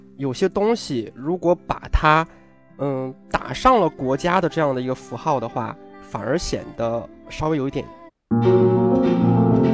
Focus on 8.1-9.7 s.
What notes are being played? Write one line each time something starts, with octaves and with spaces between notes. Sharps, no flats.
A#2
F#3
A#2
A#3
C4
F3
A#2
A3
C3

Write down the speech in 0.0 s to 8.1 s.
有些东西如果把它，嗯，打上了国家的这样的一个符号的话。反而显得稍微有一点